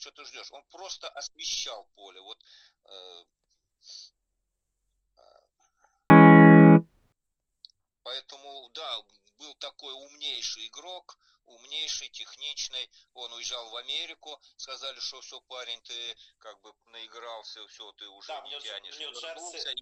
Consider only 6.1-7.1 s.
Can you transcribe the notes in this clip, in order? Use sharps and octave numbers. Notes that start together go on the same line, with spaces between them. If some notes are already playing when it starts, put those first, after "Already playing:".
Already playing: E3 G#3 C#4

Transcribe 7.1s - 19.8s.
поэтому, да, был такой умнейший игрок, умнейший, техничный. Он уезжал в Америку, сказали, что все, парень, ты как бы наигрался, все, ты уже да, не тянешь. Нью-Джерси,